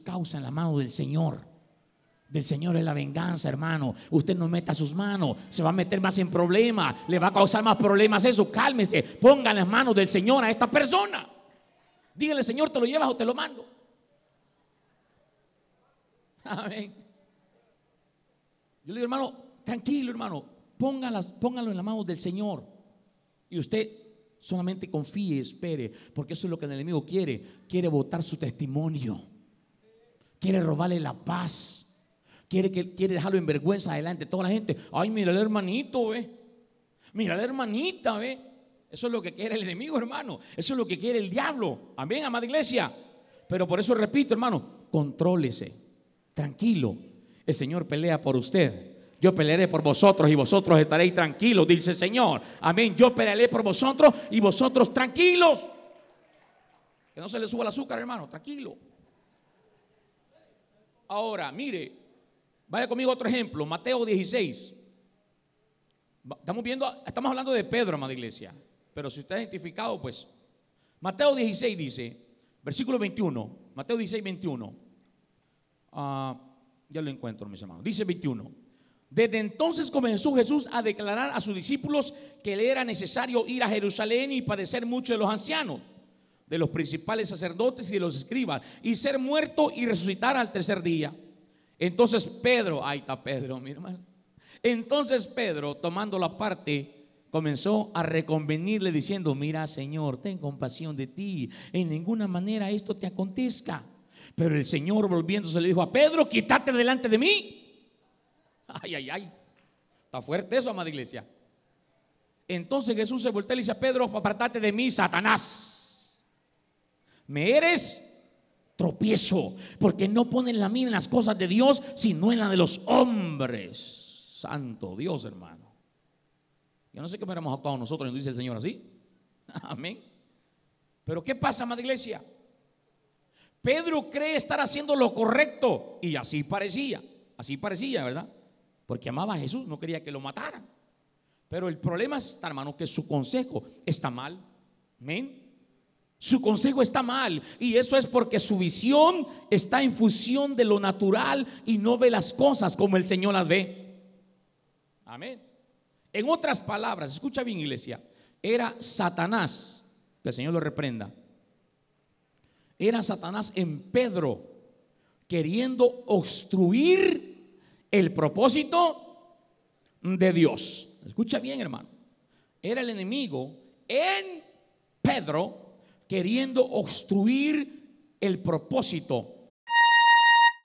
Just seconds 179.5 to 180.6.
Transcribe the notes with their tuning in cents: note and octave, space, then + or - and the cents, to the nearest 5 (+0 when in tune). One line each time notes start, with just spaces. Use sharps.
A#5 +10